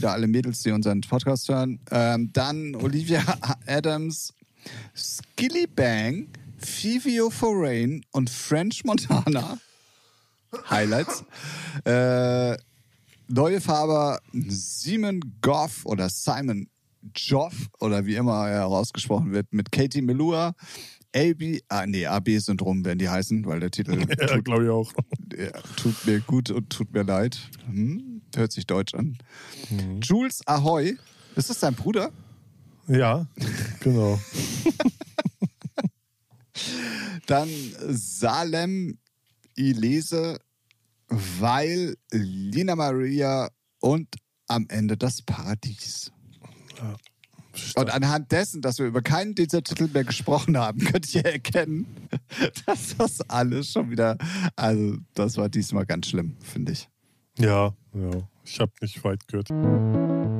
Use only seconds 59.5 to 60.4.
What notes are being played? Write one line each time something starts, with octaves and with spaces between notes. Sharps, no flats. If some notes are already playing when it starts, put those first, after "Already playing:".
Already playing: D#3
A2 B3
E3 C#4
C#4
A2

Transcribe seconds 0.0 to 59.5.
wieder alle Mädels, die unseren Podcast hören. Ähm, dann Olivia Adams, Skilly Bang, Fivio Forain und French Montana. Highlights. äh, neue Farbe Simon Goff oder Simon Joff oder wie immer er ausgesprochen wird mit Katie Melua. AB, ah nee, AB-Syndrom werden die heißen, weil der Titel. ja, glaube ich auch. Tut mir gut und tut mir leid. Hm, hört sich deutsch an. Mhm. Jules Ahoy, ist das dein Bruder? Ja, genau. Dann Salem Ilese, weil Lina Maria und am Ende das Paradies. Ja. Und anhand dessen, dass wir über keinen dieser Titel mehr gesprochen haben, könnt ihr erkennen, dass das alles schon wieder, also das war diesmal ganz schlimm, finde ich. Ja, ja. Ich habe nicht weit gehört.